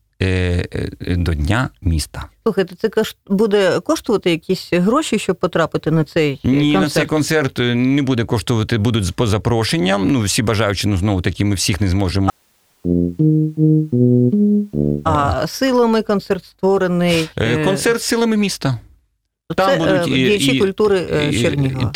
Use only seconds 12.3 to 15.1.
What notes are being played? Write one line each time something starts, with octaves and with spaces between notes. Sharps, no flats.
F2
D#3
D#3
B2
G#3
D2